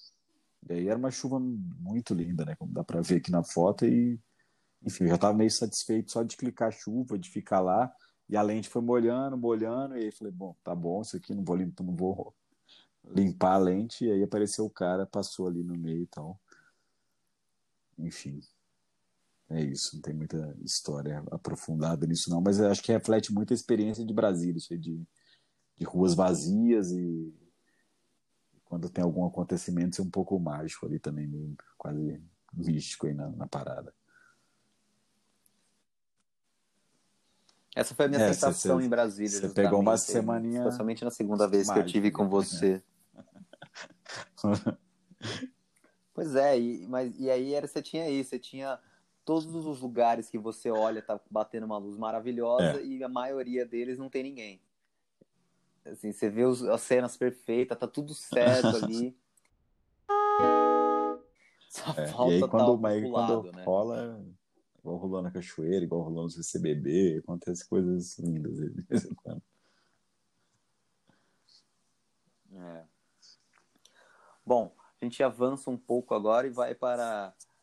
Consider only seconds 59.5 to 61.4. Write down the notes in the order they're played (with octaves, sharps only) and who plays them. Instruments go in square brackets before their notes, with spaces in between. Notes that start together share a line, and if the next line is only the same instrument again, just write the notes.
[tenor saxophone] G#4
[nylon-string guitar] B3 D#4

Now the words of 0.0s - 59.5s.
e aí era uma chuva muito linda, né? Como dá para ver aqui na foto. E, enfim, eu já estava meio satisfeito só de clicar a chuva, de ficar lá. E a lente foi molhando, molhando. E aí falei, bom, tá bom, isso aqui não vou, não vou limpar a lente. E aí apareceu o cara, passou ali no meio e tal. Enfim. É isso, não tem muita história aprofundada nisso, não. Mas acho que reflete muito a experiência de Brasília, isso aí de, de ruas vazias e quando tem algum acontecimento, ser um pouco mágico ali também, meio, quase místico aí na, na parada. Essa foi a minha é, sensação cê, em Brasília. Você pegou uma semaninha. Especialmente na segunda vez mágica, que eu tive com você. pois é, e, mas, e aí era, você tinha isso, você tinha todos os lugares que você olha, tá batendo uma luz maravilhosa é. e a maioria deles não tem ninguém. Assim, você vê os, as cenas perfeitas, tá tudo certo ali.